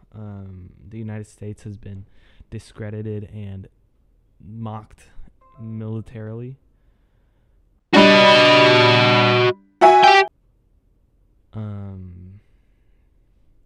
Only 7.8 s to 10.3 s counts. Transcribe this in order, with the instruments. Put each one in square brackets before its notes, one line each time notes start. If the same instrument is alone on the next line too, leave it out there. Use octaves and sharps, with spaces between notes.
[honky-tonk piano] G3 D4 [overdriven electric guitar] F#4 D#5
[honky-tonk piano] F#4 E5 G#5
[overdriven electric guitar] G4 G5